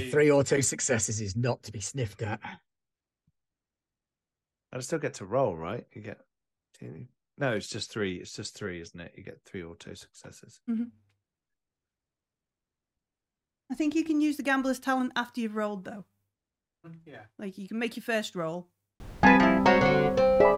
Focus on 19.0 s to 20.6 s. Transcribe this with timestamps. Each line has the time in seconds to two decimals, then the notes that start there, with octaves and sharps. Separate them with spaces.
19.23 F3 G3 C4 B4 G#5 A5
19.40 F3 E4
19.66 G#3 C4 F#4 C#5 A#5
19.81 D3 F#4 C5
20.17 C4
20.40 G#4 D5 E5 B5